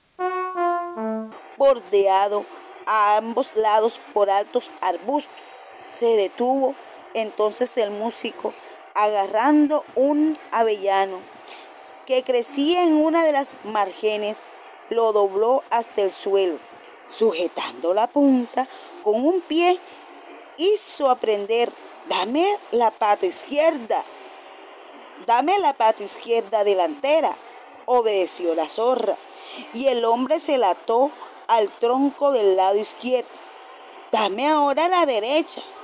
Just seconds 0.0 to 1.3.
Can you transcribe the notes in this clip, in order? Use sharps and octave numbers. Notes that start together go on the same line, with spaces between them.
F#4
F4
A3